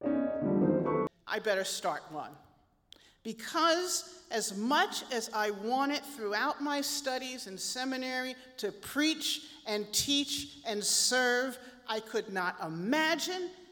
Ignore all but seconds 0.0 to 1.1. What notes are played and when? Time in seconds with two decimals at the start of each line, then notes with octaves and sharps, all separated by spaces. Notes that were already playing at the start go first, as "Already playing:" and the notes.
0.01 C#4 D#4 D5
0.41 D3 F3 G3
0.61 D#3 F#3 C5
0.85 A4 B4 C#6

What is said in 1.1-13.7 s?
I better start one. Because as much as I wanted throughout my studies in seminary to preach and teach and serve, I could not imagine